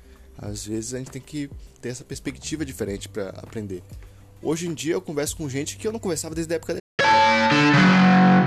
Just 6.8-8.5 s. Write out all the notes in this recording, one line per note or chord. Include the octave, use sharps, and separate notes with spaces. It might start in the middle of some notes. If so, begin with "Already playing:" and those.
C#5 A5
D3
C#3 F#3